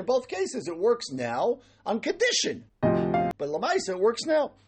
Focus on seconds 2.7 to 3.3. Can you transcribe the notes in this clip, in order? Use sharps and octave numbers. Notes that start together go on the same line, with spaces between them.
D2 C3 F3 D#5
F5